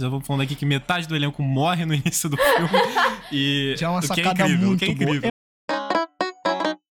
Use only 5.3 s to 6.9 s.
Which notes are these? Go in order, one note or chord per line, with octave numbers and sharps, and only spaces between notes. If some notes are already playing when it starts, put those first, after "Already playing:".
G#3 C#4 D#4
F#4
E4
F#4
F#3 C#4 E4
E4
D#4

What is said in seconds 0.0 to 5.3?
Já vou falando aqui que metade do elenco morre no início do filme. E Já é uma que sacada incrível, o muito que é boa. incrível.